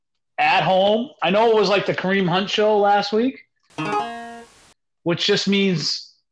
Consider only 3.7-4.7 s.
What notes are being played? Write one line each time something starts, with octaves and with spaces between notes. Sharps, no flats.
D#3
G#3
G#4
A#3